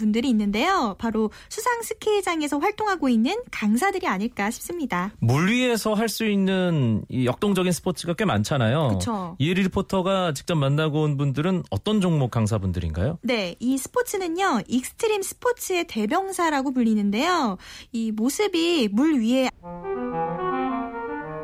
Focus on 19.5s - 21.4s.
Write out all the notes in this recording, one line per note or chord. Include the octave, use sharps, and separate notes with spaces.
F3
G4
B3
E3
F3
F#4
C4
A#3
A#4
D4
D#3